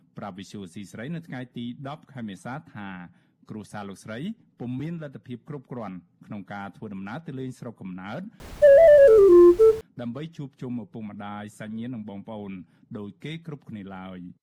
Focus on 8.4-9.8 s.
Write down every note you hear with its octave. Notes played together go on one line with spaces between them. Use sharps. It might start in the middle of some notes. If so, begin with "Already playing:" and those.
D5
C#5
E5
D5
C#5
A4
G4
F4
A4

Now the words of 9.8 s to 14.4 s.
ដើម្បីជួបជុំឪពុកម្ដាយសាច់ញាតិនិងបងប្អូនដោយគេគ្រប់គ្នាឡើយ